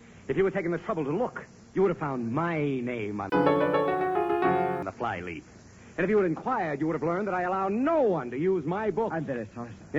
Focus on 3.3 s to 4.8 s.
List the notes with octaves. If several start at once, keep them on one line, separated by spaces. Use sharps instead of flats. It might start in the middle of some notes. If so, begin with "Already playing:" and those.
F#2 D3 F3 G#4 B4
A4 C#5
B4 D5
A4 C#5
F#4
F#4
F4 G#4
F4 G#4
F#2 C#3 F3 F#4